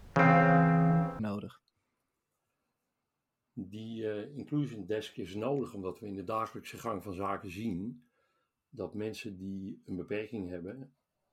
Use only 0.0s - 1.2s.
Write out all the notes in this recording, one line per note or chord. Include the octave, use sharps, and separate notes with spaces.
C#3 E3 C4 F5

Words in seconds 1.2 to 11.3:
nodig? Die uh, Inclusion Desk is nodig omdat we in de dagelijkse gang van zaken zien dat mensen die een beperking hebben,